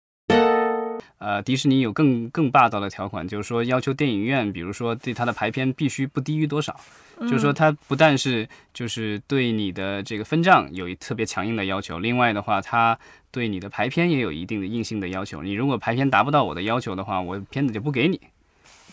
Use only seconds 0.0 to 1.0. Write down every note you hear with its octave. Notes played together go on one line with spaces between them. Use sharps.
A#3 A4 D#5 F#5